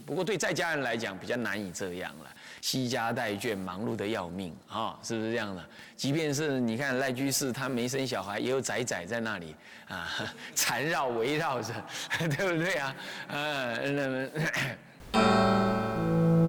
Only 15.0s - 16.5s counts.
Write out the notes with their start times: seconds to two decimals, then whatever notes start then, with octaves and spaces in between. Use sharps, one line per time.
15.14 F#2 A2 G3
15.96 E3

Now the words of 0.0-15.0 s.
不过对在家人来讲比较难以这样了，惜家带眷，忙碌的要命啊，是不是这样的？即便是你看赖居士，他没生小孩，也有仔仔在那里啊，缠绕围绕着，对不对啊？呃，那